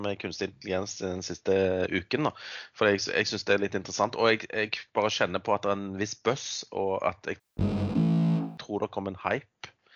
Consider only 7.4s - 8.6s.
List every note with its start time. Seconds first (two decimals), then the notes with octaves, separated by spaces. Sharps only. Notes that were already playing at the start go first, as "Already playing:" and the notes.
7.59 F#1 G2 G#3
7.95 E3 A3 C#4